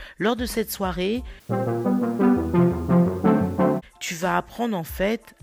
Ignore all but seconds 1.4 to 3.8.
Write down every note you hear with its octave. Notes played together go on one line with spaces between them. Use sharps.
A#2 G3 C4
A#2
G3 B3
A#2
G3 B3
E2
C3 F3
E2
C3 F3
F#2
D3 F#3 A3 C4
F#2
D3 F#3 A3 C4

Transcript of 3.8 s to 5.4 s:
tu vas apprendre en fait